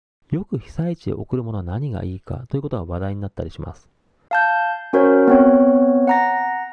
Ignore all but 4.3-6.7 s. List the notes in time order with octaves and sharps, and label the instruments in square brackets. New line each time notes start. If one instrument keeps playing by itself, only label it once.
[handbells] F5 A5 G6
C#4 F#4 A#4 C5 C#5
B3 C4 C#5
F#5 A#5 A#6